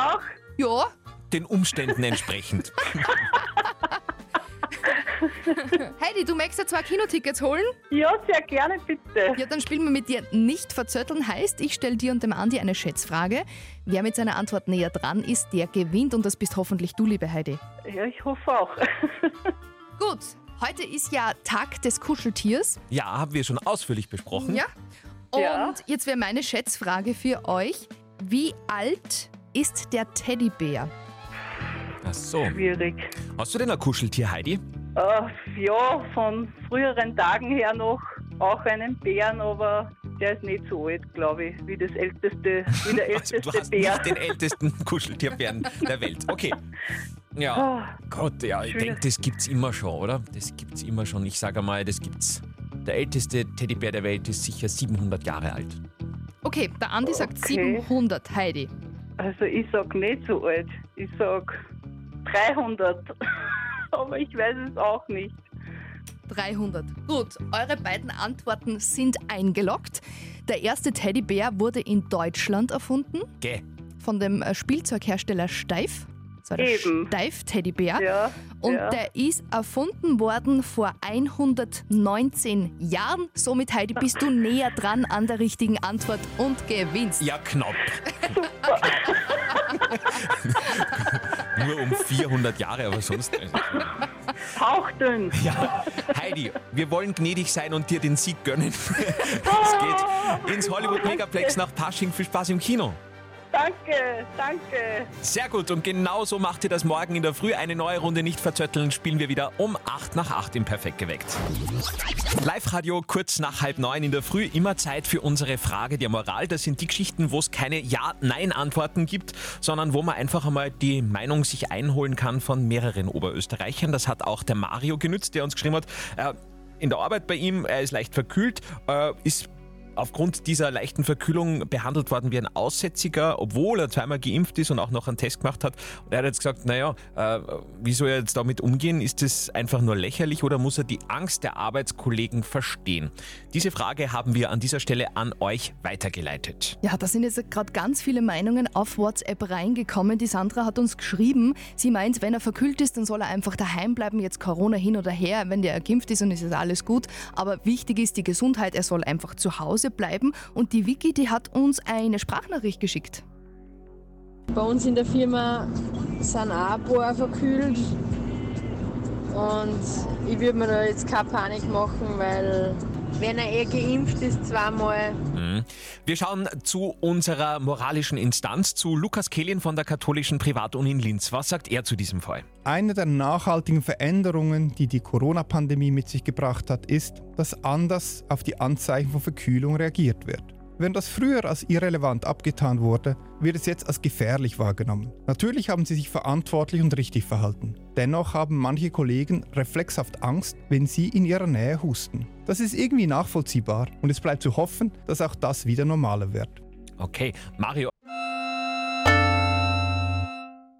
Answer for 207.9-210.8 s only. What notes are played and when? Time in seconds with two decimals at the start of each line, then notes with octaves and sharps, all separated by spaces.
208.07 C4 F5 E6
209.06 F#2 D4 A4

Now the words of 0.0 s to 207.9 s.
auch. Ja. Den Umständen entsprechend. Heidi, du möchtest ja zwei Kinotickets holen? Ja, sehr gerne, bitte. Ja, dann spielen wir mit dir nicht verzötteln. Heißt, ich stelle dir und dem Andi eine Schätzfrage. Wer mit seiner Antwort näher dran ist, der gewinnt. Und das bist hoffentlich du, liebe Heidi. Ja, ich hoffe auch. Gut, Heute ist ja Tag des Kuscheltiers. Ja, haben wir schon ausführlich besprochen. Ja. Und Ja. jetzt wäre meine Schätzfrage für euch. Wie alt ist der Teddybär? Ach so. Schwierig. Hast du denn ein Kuscheltier, Heidi? Äh, ja, von früheren Tagen her noch auch einen Bären, aber der ist nicht so alt, glaube ich, wie das älteste, wie der Also, älteste du hast Bär. nicht den ältesten Kuscheltierbären der Welt. Okay. Ja. Ah, Gott, ja, ich denke, das gibt's immer schon, oder? Das gibt's immer schon. Ich sage mal, das gibt's. Der älteste Teddybär der Welt ist sicher 700 Jahre alt. Okay, der Andi sagt Okay. 700, Heidi. Also ich sag nicht so alt. Ich sag 300. aber ich weiß es auch nicht. 300. Gut, eure beiden Antworten sind eingeloggt. Der erste Teddybär wurde in Deutschland erfunden Geh. von dem äh, Spielzeughersteller Steif. Das war der Eben. Steif-Teddybär. Ja, Und ja. der ist erfunden worden vor 119 Jahren. Somit, Heidi, bist du näher dran an der richtigen Antwort und gewinnst. Ja, knapp. Nur um 400 Jahre, aber sonst. Hauchdünn. Ja, Heidi, wir wollen gnädig sein und dir den Sieg gönnen. Es geht ins Hollywood Megaplex nach Pasching. Viel Spaß im Kino. Danke, danke. Sehr gut und genauso macht ihr das morgen in der Früh. Eine neue Runde nicht verzötteln, spielen wir wieder um 8 nach 8 im Perfekt geweckt. Live-Radio kurz nach halb neun in der Früh. Immer Zeit für unsere Frage der Moral. Das sind die Geschichten, wo es keine Ja-Nein-Antworten gibt, sondern wo man einfach einmal die Meinung sich einholen kann von mehreren Oberösterreichern. Das hat auch der Mario genützt, der uns geschrieben hat, äh, in der Arbeit bei ihm, er ist leicht verkühlt, äh, ist aufgrund dieser leichten Verkühlung behandelt worden wie ein Aussätziger, obwohl er zweimal geimpft ist und auch noch einen Test gemacht hat. Und er hat jetzt gesagt, naja, äh, wie soll er jetzt damit umgehen? Ist das einfach nur lächerlich oder muss er die Angst der Arbeitskollegen verstehen? Diese Frage haben wir an dieser Stelle an euch weitergeleitet. Ja, da sind jetzt gerade ganz viele Meinungen auf WhatsApp reingekommen. Die Sandra hat uns geschrieben, sie meint, wenn er verkühlt ist, dann soll er einfach daheim bleiben, jetzt Corona hin oder her. Wenn der geimpft ist, dann ist es alles gut. Aber wichtig ist die Gesundheit, er soll einfach zu Hause bleiben. Und die Vicky, die hat uns eine Sprachnachricht geschickt. Bei uns in der Firma sind auch ein paar verkühlt. Und ich würde mir da jetzt keine Panik machen, weil wenn er eh geimpft ist zweimal, Mhm. Wir schauen zu unserer moralischen Instanz, zu Lukas Kehlin von der katholischen Privatuni in Linz. Was sagt er zu diesem Fall? Eine der nachhaltigen Veränderungen, die die Corona-Pandemie mit sich gebracht hat, ist, dass anders auf die Anzeichen von Verkühlung reagiert wird. Wenn das früher als irrelevant abgetan wurde, wird es jetzt als gefährlich wahrgenommen. Natürlich haben sie sich verantwortlich und richtig verhalten. Dennoch haben manche Kollegen reflexhaft Angst, wenn sie in ihrer Nähe husten. Das ist irgendwie nachvollziehbar und es bleibt zu hoffen, dass auch das wieder normaler wird. Okay, Mario,